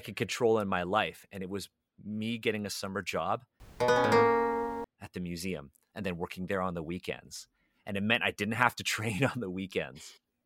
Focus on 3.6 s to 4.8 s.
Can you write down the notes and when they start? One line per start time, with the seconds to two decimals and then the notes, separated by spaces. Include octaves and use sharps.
3.80 B2
3.88 B3
3.96 C#4
4.04 A2
4.12 A#3